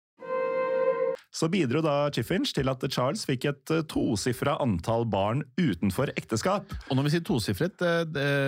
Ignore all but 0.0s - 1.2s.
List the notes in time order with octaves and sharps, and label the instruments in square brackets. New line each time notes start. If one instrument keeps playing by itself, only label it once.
[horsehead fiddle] A#4 C5